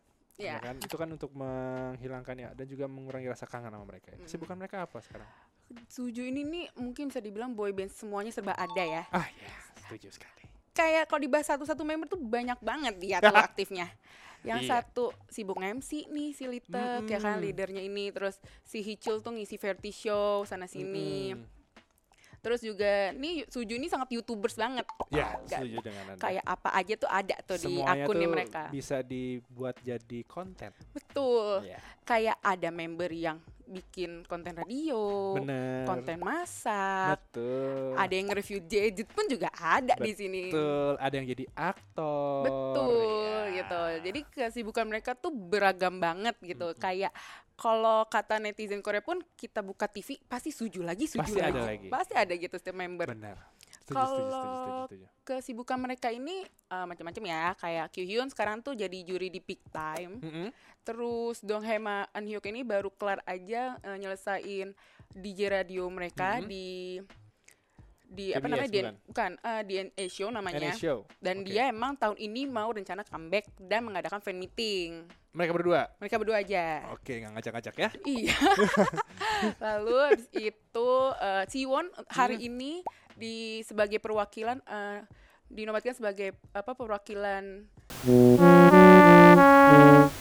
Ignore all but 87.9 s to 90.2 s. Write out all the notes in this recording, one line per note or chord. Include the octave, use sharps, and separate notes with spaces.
B2
F3 C#4
F#3 D4
F3
C#4
D3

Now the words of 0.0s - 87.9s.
Ya. kan itu kan untuk menghilangkan ya dan juga mengurangi rasa kangen sama mereka kesibukan mereka apa sekarang Suju ini nih mungkin bisa dibilang boy band semuanya serba ada ya. ah ya setuju sekali kayak kalau dibahas satu-satu member tuh banyak banget dia tuh aktifnya. Yang Iya. satu sibuk MC nih si Litek ya kan leadernya ini terus si Hicul tuh ngisi variety show sana sini. Mm-mm. Terus juga nih Suju ini sangat youtubers banget. Ya, Nggak- setuju dengan Anda. Kayak apa aja tuh ada tuh di Semuanya akunnya tuh mereka. bisa dibuat jadi konten. Betul. Iya. Kayak ada member yang bikin konten radio, Bener. konten masak, Betul. ada yang review gadget pun juga ada di sini. Betul, ada yang jadi aktor. Betul ya. gitu. Jadi kesibukan mereka tuh beragam banget gitu. Hmm. Kayak kalau kata netizen Korea pun kita buka TV pasti suju lagi, suju Pasti lagi. ada lagi. Pasti ada gitu setiap member. Benar. Kalau kesibukan mereka ini eh, macam-macam ya. Kayak Kyuhyun sekarang tuh jadi juri di Peak Time. Mm-mm. Terus Dong Hema An Hyuk ini baru kelar aja eh, nyelesain DJ radio mereka Mhm. di di apa KBS namanya di bukan? bukan eh, di NA show namanya NA show. dan Oke. dia emang tahun ini mau rencana comeback dan mengadakan fan meeting Mereka berdua. mereka berdua aja Oke, nggak ngajak-ngajak ya. iya lalu habis itu eh, Siwon hari Hmm. ini di sebagai perwakilan eh, dinobatkan sebagai apa perwakilan